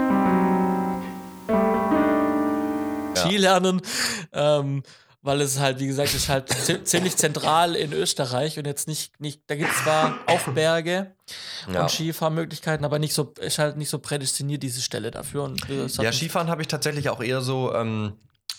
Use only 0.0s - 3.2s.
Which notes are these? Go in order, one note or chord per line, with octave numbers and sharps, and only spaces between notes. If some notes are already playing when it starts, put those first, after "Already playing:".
Already playing: C4 D#4
G3
F#3
A3
G3
A3
D#4
D4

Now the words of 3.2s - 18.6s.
Ski lernen. Ähm, weil es halt, wie gesagt, ist halt ziemlich zentral in Österreich und jetzt nicht, nicht da gibt es zwar auch Berge ja. und Skifahrmöglichkeiten, aber nicht so, ist halt nicht so prädestiniert, diese Stelle dafür. Und ja, Skifahren habe ich tatsächlich auch eher so, ähm,